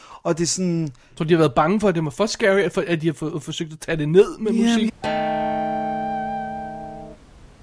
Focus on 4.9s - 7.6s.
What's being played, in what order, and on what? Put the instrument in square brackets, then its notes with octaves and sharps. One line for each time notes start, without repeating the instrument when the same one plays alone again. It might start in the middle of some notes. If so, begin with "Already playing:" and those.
[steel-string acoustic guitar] D#3 A3 [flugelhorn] G5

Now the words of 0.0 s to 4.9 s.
Og det er sådan... Så de har været bange for, at det var for scary, at for- at de har for, forsøgt at tage det ned med Ja, musikken.